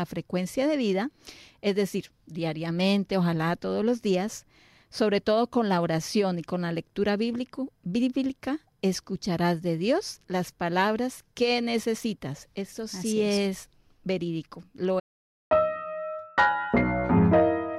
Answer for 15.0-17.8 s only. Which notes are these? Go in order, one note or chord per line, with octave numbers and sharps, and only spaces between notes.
D#5 E6
G#5 B5 F6 F#6 A#6
B1 C7
F2 G#2
E4 A#4 D#5 F5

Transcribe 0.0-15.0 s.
la frecuencia de vida, es decir, diariamente, ojalá todos los días, sobre todo con la oración y con la lectura bíblico, bíblica, escucharás de Dios las palabras que necesitas. Esto sí es. es verídico, lo